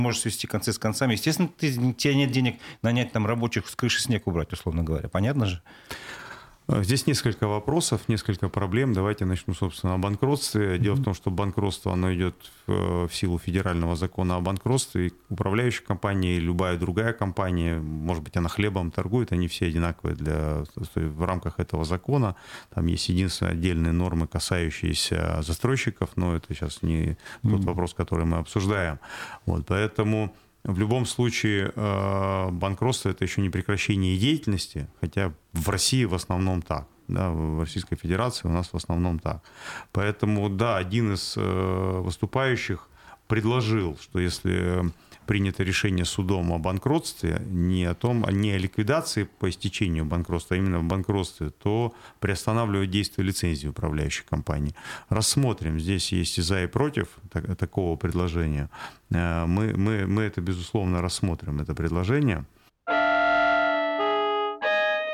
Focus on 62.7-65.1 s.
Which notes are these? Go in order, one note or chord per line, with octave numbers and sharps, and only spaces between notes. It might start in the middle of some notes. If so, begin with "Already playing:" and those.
D4 E5 F5
G#4
D#5 G#5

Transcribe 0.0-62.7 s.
можешь свести концы с концами? Естественно, ты, у тебя нет денег нанять там рабочих с крыши снег убрать, условно говоря. Понятно же? Здесь несколько вопросов, несколько проблем. Давайте начну, собственно, о банкротстве. Дело mm-hmm. в том, что банкротство, оно идет в, в силу федерального закона о банкротстве. И управляющая компания и любая другая компания, может быть, она хлебом торгует, они все одинаковые для, в рамках этого закона. Там есть единственные отдельные нормы, касающиеся застройщиков, но это сейчас не mm-hmm. тот вопрос, который мы обсуждаем. Вот, поэтому в любом случае, э, банкротство– это еще не прекращение деятельности, хотя в России в основном так. Да, в Российской Федерации у нас в основном так. Поэтому, да, один из э, выступающих предложил, что если принято решение судом о банкротстве, не о том, не о ликвидации по истечению банкротства, а именно в банкротстве, то приостанавливать действие лицензии управляющей компании. Рассмотрим, здесь есть и за, и против такого предложения. Э, мы, мы, мы это, безусловно, рассмотрим, это предложение.